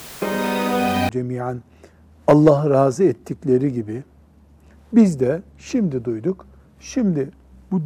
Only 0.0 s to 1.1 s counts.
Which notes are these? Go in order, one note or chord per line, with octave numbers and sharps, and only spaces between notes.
G3 B3 D#4 G#4 C5 D#6
F#2 B3 D#5 G5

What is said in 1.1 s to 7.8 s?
cemiyen Allah razı ettikleri gibi biz de şimdi duyduk. Şimdi bu